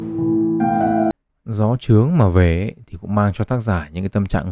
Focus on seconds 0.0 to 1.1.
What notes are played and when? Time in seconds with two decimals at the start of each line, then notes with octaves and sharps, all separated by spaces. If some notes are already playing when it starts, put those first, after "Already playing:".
Already playing: A2 E3
0.18 E3
0.60 A2 F5 G5
0.80 E5 F#5